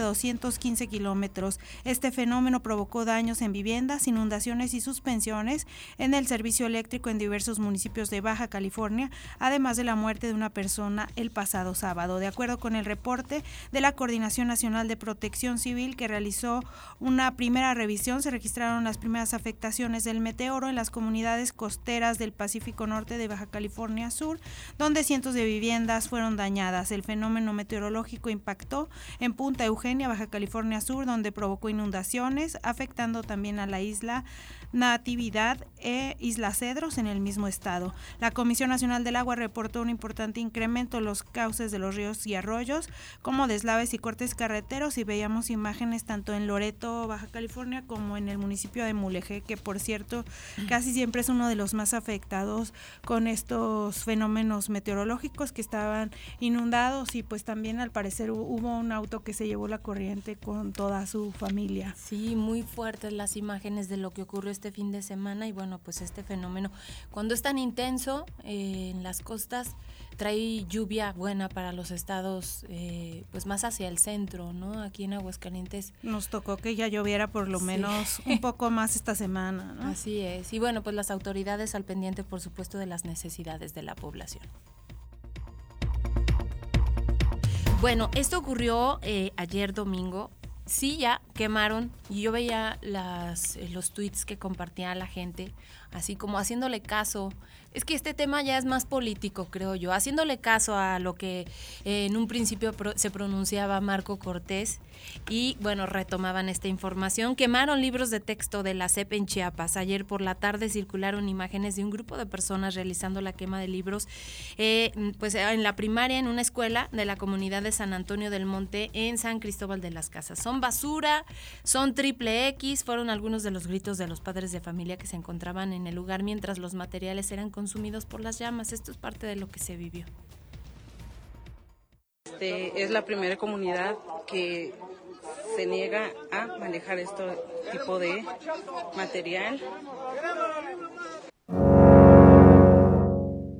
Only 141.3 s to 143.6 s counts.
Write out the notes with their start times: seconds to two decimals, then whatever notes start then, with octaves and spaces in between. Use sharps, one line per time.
141.53 C#2 F#2